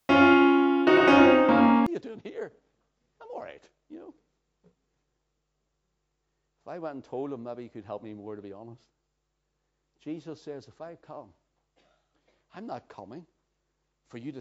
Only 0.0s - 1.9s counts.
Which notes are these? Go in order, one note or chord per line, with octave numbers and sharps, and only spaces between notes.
C#4 F4
D#4 F#4
D#4 F#4
C#4 F4
C4 D#4
A#3 C#4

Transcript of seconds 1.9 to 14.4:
are you doing here? I'm all right, you know. If I went and told him, maybe he could help me more, to be honest. Jesus says, If I come, I'm not coming for you to